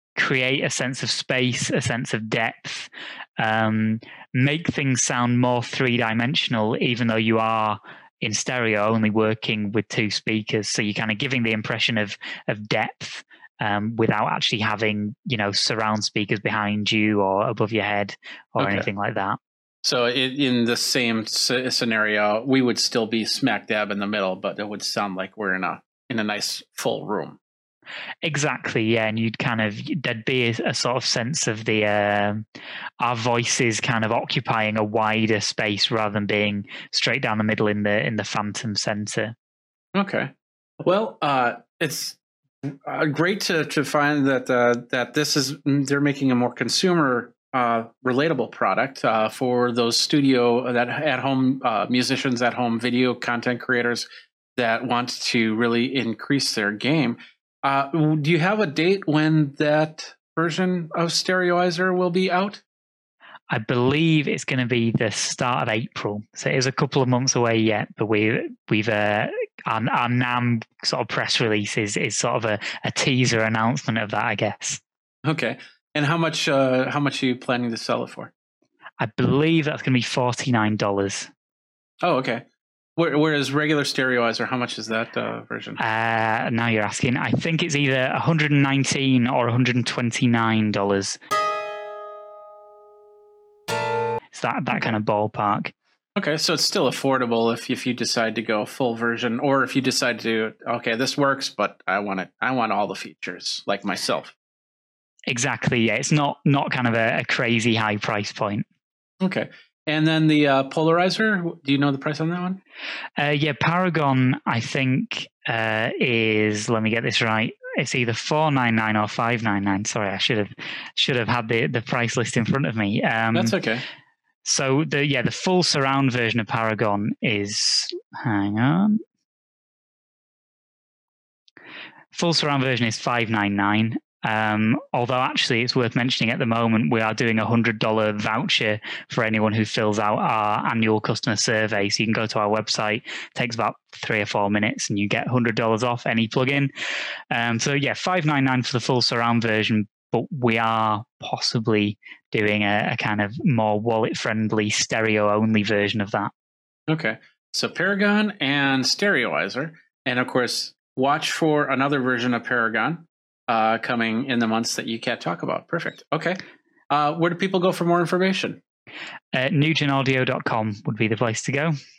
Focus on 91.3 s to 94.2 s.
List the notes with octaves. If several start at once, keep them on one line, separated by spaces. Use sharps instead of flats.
G#4 D#5 E5
A#2 A3 A#4 A5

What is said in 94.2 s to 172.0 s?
It's that that kind of ballpark. Okay, so it's still affordable if if you decide to go full version, or if you decide to okay, this works, but I want it. I want all the features, like myself. Exactly. Yeah, it's not not kind of a, a crazy high price point. Okay. And then the uh, polarizer, do you know the price on that one? Uh, yeah, Paragon, I think, uh, is, let me get this right. It's either 499 or 599. Sorry, I should have should have had the, the price list in front of me. Um, That's okay. So the yeah, the full surround version of Paragon is hang on. Full surround version is 599 Um, although actually, it's worth mentioning at the moment we are doing a hundred dollar voucher for anyone who fills out our annual customer survey. So you can go to our website, it takes about three or four minutes, and you get hundred dollars off any plugin. Um, so yeah, five nine nine for the full surround version, but we are possibly doing a, a kind of more wallet friendly stereo only version of that. Okay, so Paragon and Stereoizer, and of course, watch for another version of Paragon uh, coming in the months that you can't talk about. Perfect. Okay. Uh, where do people go for more information? Uh, nugenaudio.com would be the place to go.